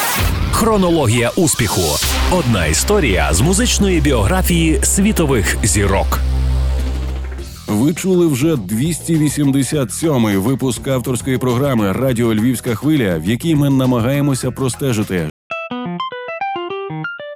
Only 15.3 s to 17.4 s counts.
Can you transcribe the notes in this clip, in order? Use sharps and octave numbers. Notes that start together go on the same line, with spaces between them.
E5
B3
F3
C6
B4
E5
G5
F4
G4
D#3
F6
D5